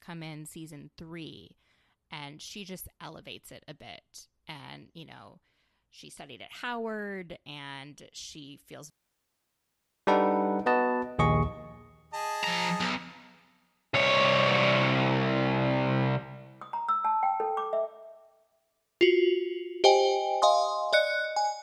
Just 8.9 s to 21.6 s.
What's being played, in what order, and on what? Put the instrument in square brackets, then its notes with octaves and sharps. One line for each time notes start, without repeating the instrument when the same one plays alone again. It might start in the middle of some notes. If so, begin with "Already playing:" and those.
[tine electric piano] G3 D4 D#4 A4 B4 F#5
B3 F#4 B4 D#5 A5
A#1 D#2 G#4 D#5 C#6
[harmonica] G#4 D#5 A5
[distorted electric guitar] F3 A#5
B1
[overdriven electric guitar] C2 C#5
[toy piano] D#6
A#5
E6
A5
G5
A4
D6
E5
[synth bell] F4 F#4
G4 C5 D#5 G5 G#5
D#5 F5 G#5 C6 D#6
D5 D#5 F#6 C#7
G#5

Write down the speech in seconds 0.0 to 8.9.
come in season three and she just elevates it a bit. And you know she studied at howard and she feels